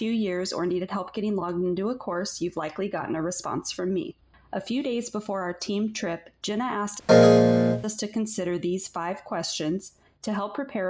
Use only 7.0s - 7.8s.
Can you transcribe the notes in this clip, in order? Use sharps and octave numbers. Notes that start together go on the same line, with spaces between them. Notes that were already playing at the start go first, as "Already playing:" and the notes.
A#2 F3 G#3 A#4
G#4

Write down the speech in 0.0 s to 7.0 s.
few years or needed help getting logged into a course, you've likely gotten a response from me. A few days before our team trip, Jenna asked